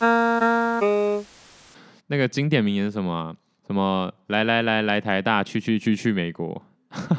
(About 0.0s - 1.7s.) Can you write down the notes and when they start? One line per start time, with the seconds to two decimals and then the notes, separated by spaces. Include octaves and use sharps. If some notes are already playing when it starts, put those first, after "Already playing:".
0.02 A#3
0.41 A#3
0.81 G#3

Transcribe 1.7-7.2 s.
那个经典名言什么、什么来来来来台大，去去去去美国，